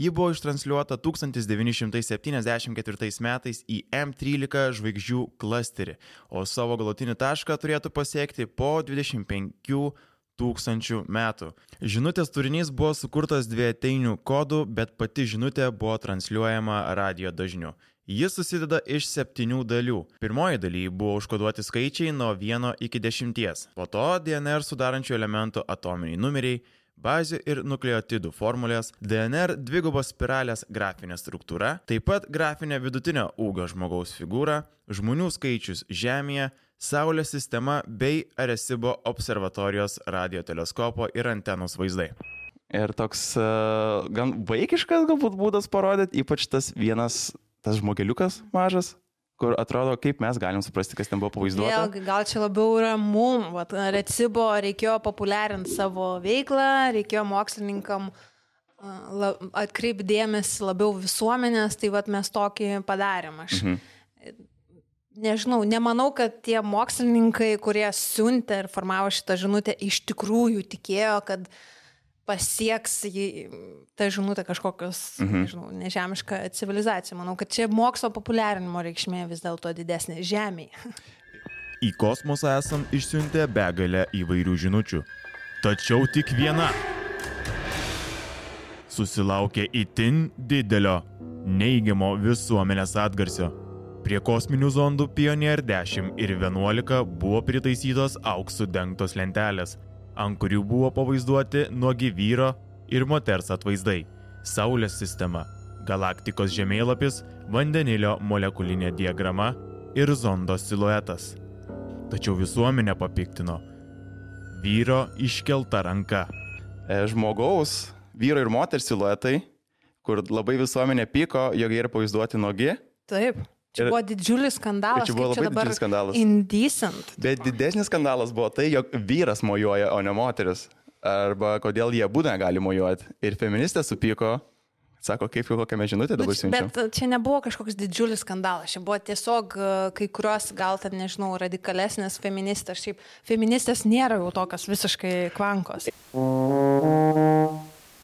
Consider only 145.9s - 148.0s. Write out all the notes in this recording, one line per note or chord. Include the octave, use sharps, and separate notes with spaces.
C3
C#3
D#3
D#3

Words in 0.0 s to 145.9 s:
Ji buvo ištransliuota 1974 metais į M13 žvaigždžių klasterį, o savo galutinį tašką turėtų pasiekti po 25 tūkstančių metų. Žinutės turinys buvo sukurtas dviejatinių kodų, bet pati žinutė buvo transliuojama radio dažniu. Jis susideda iš septynių dalių. Pirmoji daly buvo užkoduoti skaičiai nuo 1 iki 10. Po to DNR sudarančių elementų atominiai numeriai, bazių ir nukleotidų formulės, DNR dvigubos spiralės grafinė struktūra, taip pat grafinė vidutinio ūgio žmogaus figūra, žmonių skaičius Žemėje, Saulės sistema bei Arecibo observatorijos radioteleskopo ir antenos vaizdai. Ir toks uh, gan vaikiškas galbūt būdas parodyti, ypač tas vienas, tas žmogeliukas mažas, kur atrodo, kaip mes galim suprasti, kas ten buvo pavaizduota. Vėlgi, gal čia labiau yra mum, vat, Recibo reikėjo populiarinti savo veiklą, reikėjo mokslininkam atkreipdėmėsi labiau visuomenės, tai vat mes tokį padarėm. Aš mhm. nežinau, nemanau, kad tie mokslininkai, kurie siuntė ir formavo šitą žinutę, iš tikrųjų tikėjo, kad pasieks jį, ta žinutė kažkokios, mhm. nežinau, nežemiška civilizacija. Manau, kad čia mokslo populiarinimo reikšmė vis dėlto didesnė Žemėje. Į kosmosą esam išsiuntę begalę įvairių žinučių. Tačiau tik viena susilaukė itin didelio neigiamo visuomenės atgarsio. Prie kosminių zondų Pionier 10 ir 11 buvo pritaisytos auksų dengtos lentelės, ant kurių buvo pavaizduoti nuogi vyro ir moters atvaizdai- Saulės sistema, galaktikos žemėlapis, vandenilio molekulinė diagrama ir zondo siluetas. Tačiau visuomenė papiktino vyro iškelta ranka. E, Žmogaus, vyro ir moters siluetai, kur labai visuomenė pyko, jog jie yra pavaizduoti nogi. Taip. Čia buvo didžiulis skandalas. Čia buvo labai dabar didžiulis skandalas. Indecent. Bet didesnis skandalas buvo tai, jog vyras mojuoja, o ne moteris. Arba kodėl jie būdą gali mojuoti. Ir feministė supyko, sako, kaip jau kokią žinutę dabar Nu, čia- siunčiam. Bet čia nebuvo kažkoks didžiulis skandalas, čia buvo tiesiog e, kai kurios gal ten, nežinau, radikalesnės feministės. Šiaip feministės nėra jau tokios visiškai kvankos.